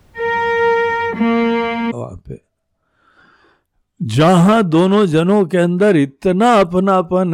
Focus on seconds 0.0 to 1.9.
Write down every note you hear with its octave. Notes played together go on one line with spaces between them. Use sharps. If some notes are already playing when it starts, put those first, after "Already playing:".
A#4
A#3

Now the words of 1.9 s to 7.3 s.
वहाँ पे। जहाँ दोनों जनों के अंदर इतना अपनापन